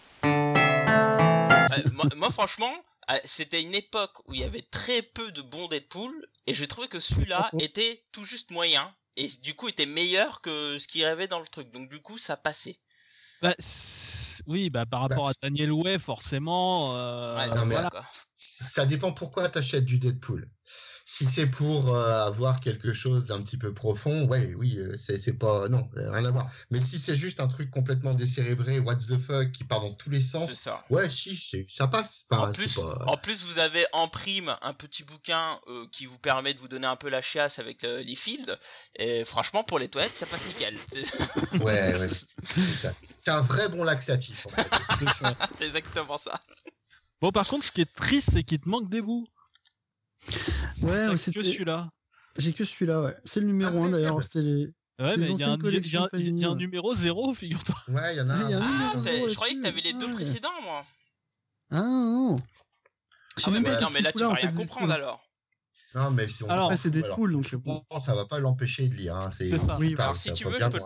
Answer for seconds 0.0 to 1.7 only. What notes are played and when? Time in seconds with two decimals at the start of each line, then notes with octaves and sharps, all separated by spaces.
0.23 D3
0.55 C3 E5
0.87 A3
1.19 E3
1.50 C3 F5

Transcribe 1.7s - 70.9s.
Ouais, moi, moi, franchement, c'était une époque où il y avait très peu de bons Deadpool, et j'ai trouvé que celui-là était tout juste moyen, et du coup était meilleur que ce qu'il rêvait dans le truc. Donc du coup, ça passait. Bah, oui, bah par rapport à Daniel Way, forcément. euh, Ouais, non, mais voilà. Ça dépend pourquoi t'achètes du Deadpool. Si c'est pour euh, avoir quelque chose d'un petit peu profond, ouais, oui, euh, c'est c'est pas non, euh, rien à voir. Mais si c'est juste un truc complètement décérébré, what the fuck, qui part dans tous les C'est sens, ça. ouais, si, c'est- ça passe. Enfin, En plus, pas- en plus, vous avez en prime un petit bouquin euh, qui vous permet de vous donner un peu la chiasse avec le, les fields. Et franchement, pour les toilettes, ça passe nickel. Ouais, ouais, c'est ça. C'est un vrai bon laxatif. En fait. c'est ça. c'est exactement ça. Bon, par contre, ce qui est triste, c'est qu'il te manque des bouts. Ouais, ouais, que celui-là. J'ai que celui-là, ouais. C'est le numéro 1 d'ailleurs. C'était les. Ouais, mais il y, a un- y a numéro zéro, figure-toi. Ouais, il y en a Ah, il y a un. Ah, je croyais que t'avais les deux précédents, moi. Ah non. Ah, même mais pas non, mais là, tu vas en rien comprendre alors. Non, mais si on Alors, Après, c'est alors, Deadpool, donc. je ça va pas l'empêcher de lire. Hein. C'est C'est ça. Oui, Alors, si tu veux, je peux te hein.